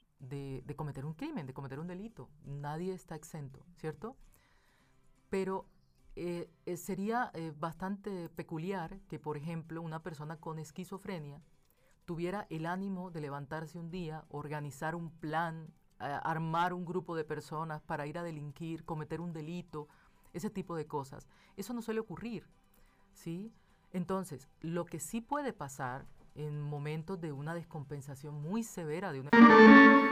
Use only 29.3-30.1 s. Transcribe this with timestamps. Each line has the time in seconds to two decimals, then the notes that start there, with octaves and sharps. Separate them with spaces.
29.33 A#3
29.41 D4
29.50 A3
29.58 A4
29.67 C#4